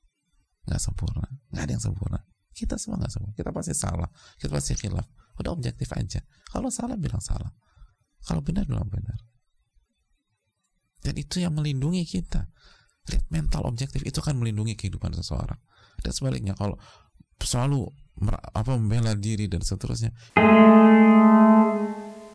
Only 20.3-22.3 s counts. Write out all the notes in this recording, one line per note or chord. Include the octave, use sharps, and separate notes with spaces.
G#3 A3 G#4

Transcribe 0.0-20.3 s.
Nggak sempurna. Nggak ada yang sempurna. Kita semua nggak sempurna. Kita pasti salah. Kita pasti khilaf. Udah objektif aja. Kalau salah, bilang salah. Kalau benar, bilang benar. Dan itu yang melindungi kita. Lihat mental objektif itu kan melindungi kehidupan seseorang. Dan sebaliknya, kalau selalu apa membela diri dan seterusnya